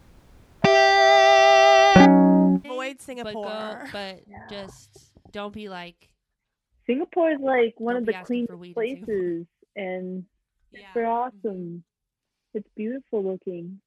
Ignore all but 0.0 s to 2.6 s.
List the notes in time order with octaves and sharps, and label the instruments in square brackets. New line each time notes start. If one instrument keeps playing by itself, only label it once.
[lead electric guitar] G4 [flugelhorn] E5
[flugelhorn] E5
[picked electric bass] F#3 C#4 [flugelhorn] D#4